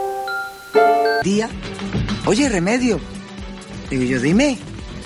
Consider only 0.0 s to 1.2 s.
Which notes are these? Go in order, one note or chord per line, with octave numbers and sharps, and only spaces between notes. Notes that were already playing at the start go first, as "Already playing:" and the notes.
Already playing: G4 C5 G5
F6
D4 A4 D5 F5 F6
G6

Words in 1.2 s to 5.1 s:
día. Oye, Remedio. Digo yo, dime.